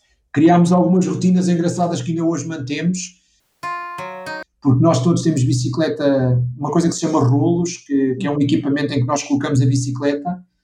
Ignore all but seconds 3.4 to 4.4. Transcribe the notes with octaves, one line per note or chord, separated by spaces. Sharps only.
F4
F#3
D#4